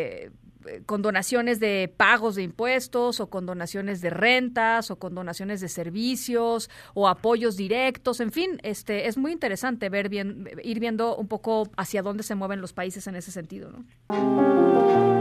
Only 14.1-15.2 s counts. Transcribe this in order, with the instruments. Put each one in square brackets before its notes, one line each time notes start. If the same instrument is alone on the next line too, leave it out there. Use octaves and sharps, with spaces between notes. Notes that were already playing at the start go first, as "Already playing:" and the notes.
Already playing: [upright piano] G#3 [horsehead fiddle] G4
[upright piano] C3
C#4
F3
A#3
A#2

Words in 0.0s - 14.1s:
condonaciones de pagos de impuestos o condonaciones de rentas o condonaciones de servicios o apoyos directos, en fin, este es muy interesante ver bien ir viendo un poco hacia dónde se mueven los países en ese sentido, ¿no?